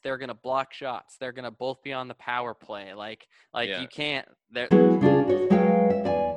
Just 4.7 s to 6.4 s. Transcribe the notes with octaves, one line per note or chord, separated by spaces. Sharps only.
E3 F#3 G#3 B3 E4 G#4
C#3 D4 F4 G#4
F#4 C#5 D#5
F#3 G#3 B4 C#5 F5 G5
E5
E2 D5 G#5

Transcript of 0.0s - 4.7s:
They're going to block shots. They're going to both be on the power play. Like, like Yeah. you can't, they're,